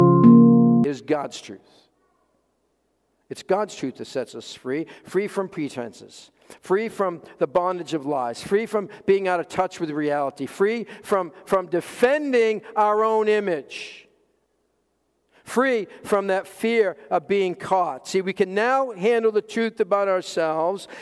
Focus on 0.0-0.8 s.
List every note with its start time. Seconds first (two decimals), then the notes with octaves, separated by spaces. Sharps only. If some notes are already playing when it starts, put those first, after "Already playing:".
Already playing: C#3 F3 F4
0.24 A#3